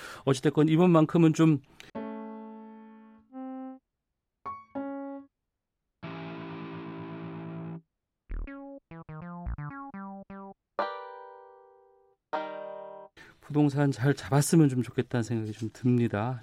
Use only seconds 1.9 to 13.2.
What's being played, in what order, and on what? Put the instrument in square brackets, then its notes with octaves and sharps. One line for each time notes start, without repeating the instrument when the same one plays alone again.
[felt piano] A3 C#4
[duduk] C4
[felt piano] C#6
C#4
[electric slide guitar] E3 C#4 G4
[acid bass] D#1
C#4
E3
D#3
F3
A#1
D3
C#4
G3
G3
[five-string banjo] G4 A#4 B4 D5
D#3 G3 D#4 A#4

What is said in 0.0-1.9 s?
어찌됐건 이번만큼은 좀